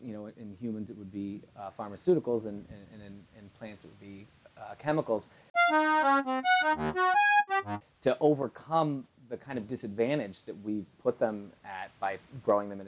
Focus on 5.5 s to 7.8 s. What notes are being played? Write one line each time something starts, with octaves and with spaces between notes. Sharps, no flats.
F5
D#4
C#4
C4
F#5
D#4
D#2
F#4
G#5
G4
G#2